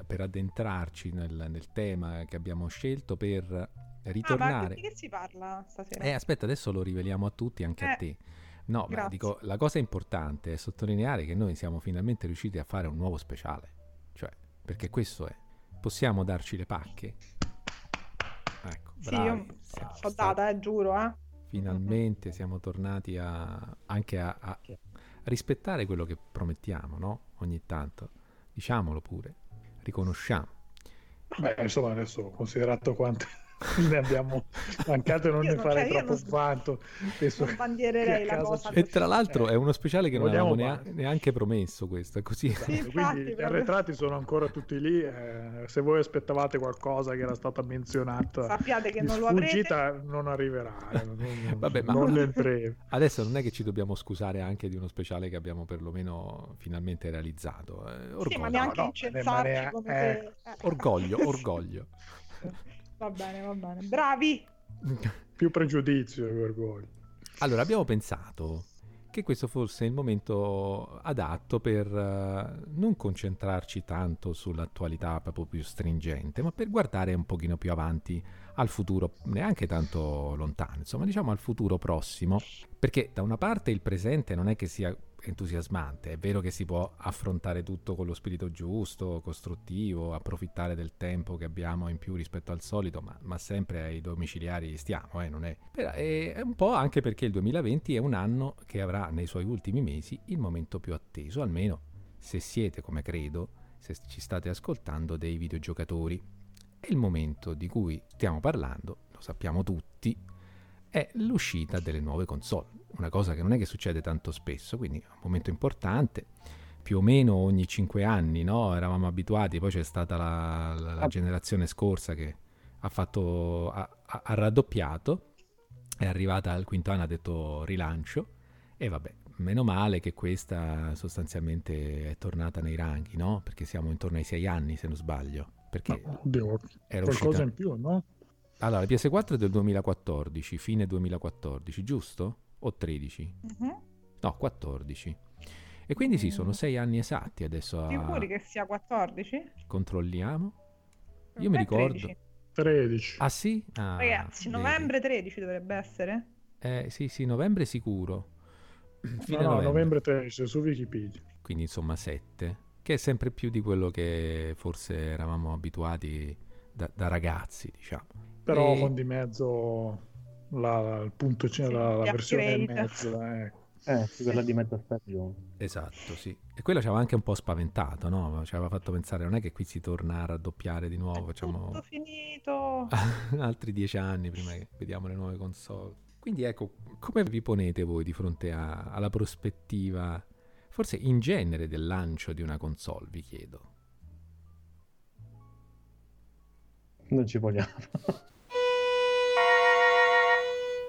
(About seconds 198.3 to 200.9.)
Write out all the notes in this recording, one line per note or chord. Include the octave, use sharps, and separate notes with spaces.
B4
F5 A#5 C#6